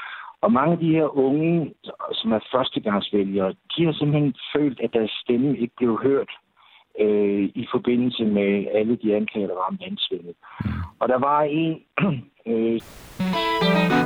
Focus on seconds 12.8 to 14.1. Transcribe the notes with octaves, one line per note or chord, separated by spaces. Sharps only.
F#3
A3 E4 B5
F3 G3 G4
D#4
C#3 E3 B3 F#4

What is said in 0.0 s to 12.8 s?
Og mange af de her unge, som er førstegangsvælgere, de har simpelthen følt, at deres stemme ikke blev hørt øh, i forbindelse med alle de anklager, der var om landsvindel. Og der var en, øh,